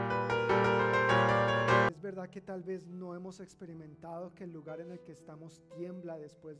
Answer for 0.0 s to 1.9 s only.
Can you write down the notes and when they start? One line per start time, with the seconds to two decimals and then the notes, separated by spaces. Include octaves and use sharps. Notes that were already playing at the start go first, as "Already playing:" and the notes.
Already playing: A#2 G3
0.10 B4
0.30 A#4
0.49 A#2 G3 A4
0.64 A#4
0.79 C5
0.93 C5
1.09 A#2 G3 C#5
1.29 D5
1.48 C#5
1.68 A#2 G3 C5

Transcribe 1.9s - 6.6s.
es verdad que tal vez no hemos experimentado que el lugar en el que estamos tiembla después